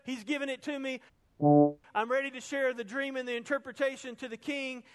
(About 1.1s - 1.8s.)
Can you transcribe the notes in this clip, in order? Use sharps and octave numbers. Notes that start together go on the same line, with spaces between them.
D3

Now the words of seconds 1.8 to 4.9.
I'm ready to share the dream and the interpretation to the king.